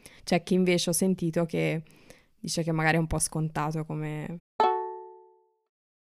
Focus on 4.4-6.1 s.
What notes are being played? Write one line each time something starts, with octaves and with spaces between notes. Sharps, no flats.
F#4 A4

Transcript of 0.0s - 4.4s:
C'è chi invece ho sentito che dice che magari è un po' scontato come...